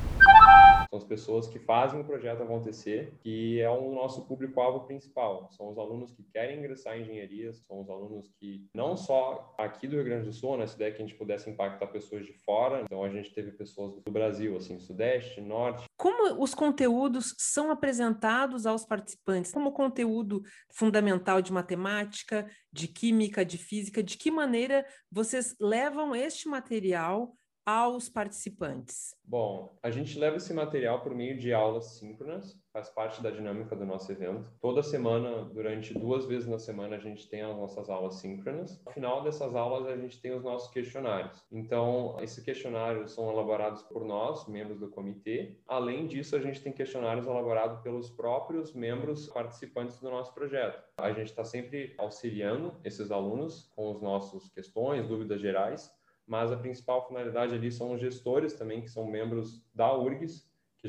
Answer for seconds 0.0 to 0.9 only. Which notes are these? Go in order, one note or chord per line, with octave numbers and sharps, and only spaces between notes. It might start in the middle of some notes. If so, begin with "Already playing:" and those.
G6
G5
A5
E6
G5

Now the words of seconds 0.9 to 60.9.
são as pessoas que fazem o projeto acontecer, que é o nosso público-alvo principal. São os alunos que querem ingressar em engenharia, são os alunos que não só aqui do Rio Grande do Sul, nessa ideia que a gente pudesse impactar pessoas de fora, então a gente teve pessoas do Brasil, assim, Sudeste, Norte. Como os conteúdos são apresentados aos participantes? Como conteúdo fundamental fundamental de matemática, de química, de física, de que maneira vocês levam este material aos participantes? Bom, a gente leva esse material por meio de aulas síncronas, faz parte da dinâmica do nosso evento. Toda semana, durante duas vezes na semana, a gente tem as nossas aulas síncronas. No final dessas aulas, a gente tem os nossos questionários. Então, esses questionários são elaborados por nós, membros do comitê. Além disso, a gente tem questionários elaborados pelos próprios membros participantes do nosso projeto. A gente está sempre auxiliando esses alunos com os nossos questões, dúvidas gerais mas a principal finalidade ali são os gestores também, que são membros da URGS, que